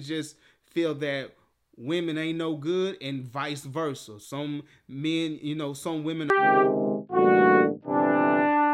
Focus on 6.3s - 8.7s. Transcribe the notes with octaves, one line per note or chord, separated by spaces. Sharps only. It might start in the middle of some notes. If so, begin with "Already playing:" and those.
Already playing: G4
C#2 C3 D#3 G#3
A1 G2 D3 G3 A#3 F#4
G1 F2 C3 E3 D4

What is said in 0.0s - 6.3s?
just feel that women ain't no good and vice versa. Some men, you know, some women